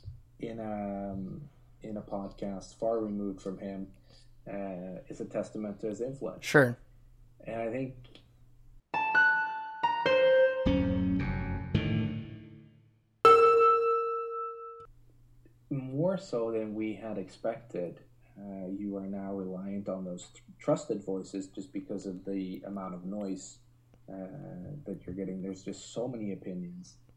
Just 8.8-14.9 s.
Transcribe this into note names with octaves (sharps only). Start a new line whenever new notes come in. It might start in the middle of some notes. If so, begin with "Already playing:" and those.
A5
F#6
A#5
C5
D1 F#2 C#4
F1 F#2
A2 D3 D#3
A#4 E6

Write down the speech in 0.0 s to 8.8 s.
in a in a podcast far removed from him uh, is a testament to his influence. Sure. And I think